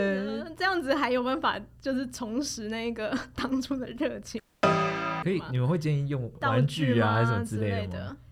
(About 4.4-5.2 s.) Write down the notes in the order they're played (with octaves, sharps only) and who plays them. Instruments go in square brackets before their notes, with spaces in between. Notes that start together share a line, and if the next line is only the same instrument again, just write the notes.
[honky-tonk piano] A1 G3 D#6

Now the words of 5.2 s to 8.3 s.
可以，你们会建议用玩具啊，还是什么之类的吗？